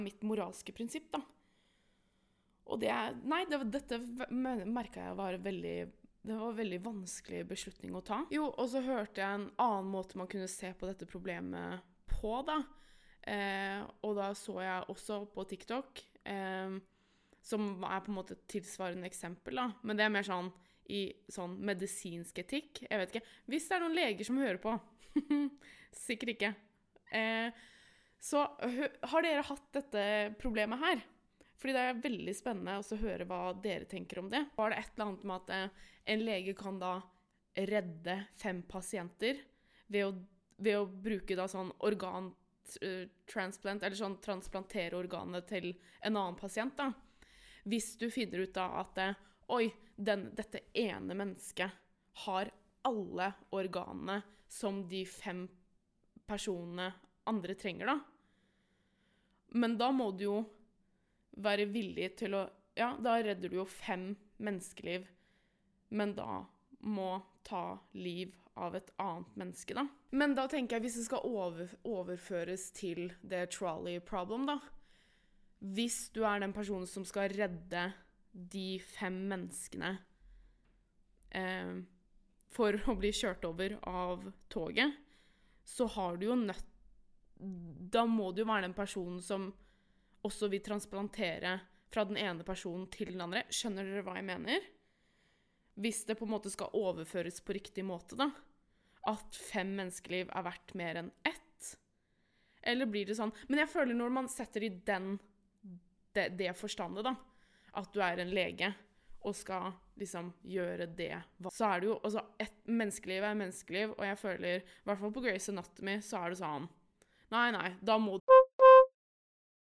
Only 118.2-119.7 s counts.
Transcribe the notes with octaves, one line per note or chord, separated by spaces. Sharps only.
C5
C5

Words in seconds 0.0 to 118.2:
mitt moralske prinsipp, da? Og det er Nei, det, dette merka jeg var veldig det var en veldig vanskelig beslutning å ta. Jo, og så hørte jeg en annen måte man kunne se på dette problemet på, da. Eh, og da så jeg også på TikTok, eh, som er på en måte et tilsvarende eksempel, da. Men det er mer sånn i sånn medisinsk etikk. Jeg vet ikke. Hvis det er noen leger som hører på. Sikkert ikke. Eh, så har dere hatt dette problemet her? Fordi det er veldig spennende å høre hva dere tenker om det. Var det et eller annet med at eh, en lege kan da redde fem pasienter ved å, ved å bruke da sånn organtransplant, eller sånn transplantere organet til en annen pasient, da. Hvis du finner ut da at eh, Oi, den, dette ene mennesket har alle organene som de fem personene andre trenger, da. Men da må du jo være villig til å Ja, da redder du jo fem menneskeliv, men da må ta liv av et annet menneske, da. Men da tenker jeg, hvis det skal over, overføres til det trolley problem, da Hvis du er den personen som skal redde de fem menneskene eh, for å bli kjørt over av toget, så har du jo nødt da må du jo være den personen som også vil transplantere fra den ene personen til den andre. Skjønner dere hva jeg mener? Hvis det på en måte skal overføres på riktig måte, da. At fem menneskeliv er verdt mer enn ett. Eller blir det sånn Men jeg føler når man setter i den det, det forstandet, da, at du er en lege og skal liksom gjøre det Så er det jo Altså, et menneskeliv er menneskeliv, og jeg føler, i hvert fall på Grace Anatomy, så er det sånn Nei, nei, da, må,